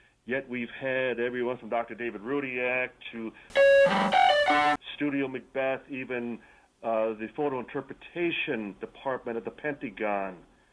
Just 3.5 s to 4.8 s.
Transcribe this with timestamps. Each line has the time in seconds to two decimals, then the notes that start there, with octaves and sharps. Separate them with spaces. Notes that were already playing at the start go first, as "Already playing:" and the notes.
3.57 C#5
3.86 F3 G3
4.14 F#5 G5
4.30 D5
4.48 D4 F#5